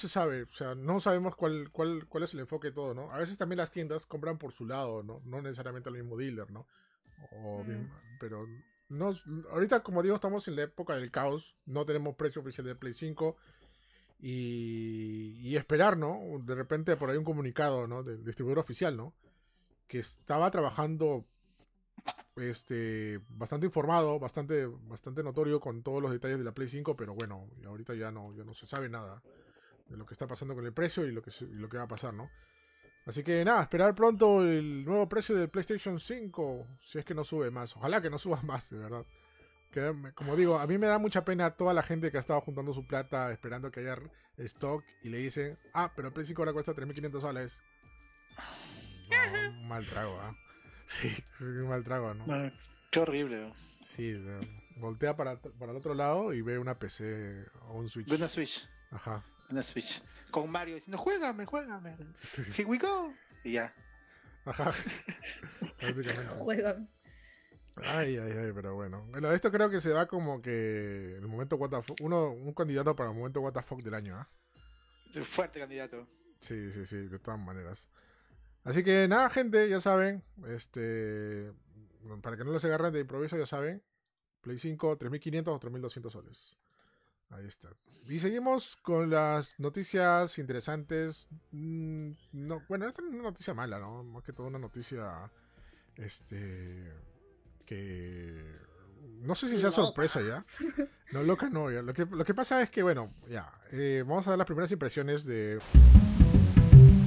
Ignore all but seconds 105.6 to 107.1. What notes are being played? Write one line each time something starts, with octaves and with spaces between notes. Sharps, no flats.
B1
G#3
E3
F#2
E3
C3
G3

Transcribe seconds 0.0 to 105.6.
se sabe, o sea, no sabemos cuál, cuál, cuál es el enfoque de todo, ¿no? A veces también las tiendas compran por su lado, ¿no? No necesariamente al mismo dealer, ¿no? O Mm. pero no, ahorita, como digo, estamos en la época del caos, no tenemos precio oficial de Play 5 y, y esperar, ¿no? De repente por ahí un comunicado, ¿no? Del distribuidor oficial, ¿no? Que estaba trabajando este bastante informado, bastante bastante notorio con todos los detalles de la Play 5, pero bueno, ahorita ya no ya no se sabe nada de lo que está pasando con el precio y lo que lo que va a pasar, ¿no? Así que nada, esperar pronto el nuevo precio del PlayStation 5, si es que no sube más. Ojalá que no suba más, de verdad. Que, como digo, a mí me da mucha pena toda la gente que ha estado juntando su plata esperando que haya stock y le dicen, ah, pero el Play 5 ahora cuesta 3.500 soles. No, un mal trago, ¿ah? Sí, es un mal trago, ¿no? Qué horrible. Sí, voltea para, para el otro lado y ve una PC o un Switch. Ve una Switch. Ajá. Una Switch. Con Mario diciendo, juégame, juégame. Here we go. Y ya. Ajá. Prácticamente. Juegan. Ay, ay, ay, pero bueno. Bueno, esto creo que se va como que el momento fuck- uno, un candidato para el momento what the fuck del año, ¿ah? Fuerte candidato. Sí, sí, sí, de todas maneras. Así que nada, gente, ya saben, este, para que no los agarren de improviso, ya saben, Play 5, 3500 o 3200 soles. Ahí está. Y seguimos con las noticias interesantes. Mm, No, bueno, esta no es una noticia mala, ¿no? Más que todo una noticia, este, que no sé si sea sorpresa ya. No, loca no, ya. Lo que, lo que pasa es que, bueno, ya, eh, vamos a dar las primeras impresiones de